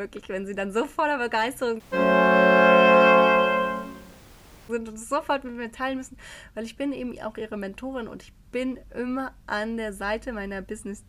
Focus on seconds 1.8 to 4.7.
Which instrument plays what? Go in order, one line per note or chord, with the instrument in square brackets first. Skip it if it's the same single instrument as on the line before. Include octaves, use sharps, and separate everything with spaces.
[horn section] F#3 A3 C#4 [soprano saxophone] C5